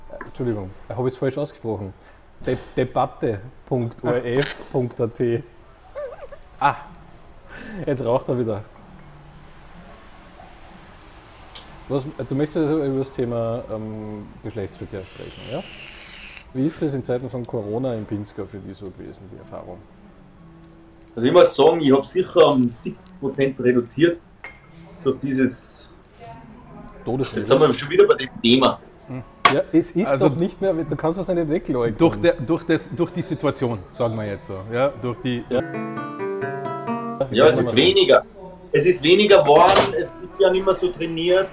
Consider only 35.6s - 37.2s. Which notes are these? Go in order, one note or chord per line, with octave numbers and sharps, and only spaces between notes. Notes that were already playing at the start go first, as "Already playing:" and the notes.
Already playing: C#3 E3
A3
D4
G3
C#3
E4
A#3